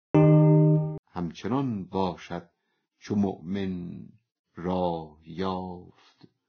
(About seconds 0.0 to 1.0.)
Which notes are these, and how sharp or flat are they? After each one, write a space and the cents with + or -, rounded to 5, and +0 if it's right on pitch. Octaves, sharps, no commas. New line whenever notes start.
D#3 +0 D#4 -35 G4 +20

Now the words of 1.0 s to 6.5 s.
همچنان باشد چو مؤمن راه یافت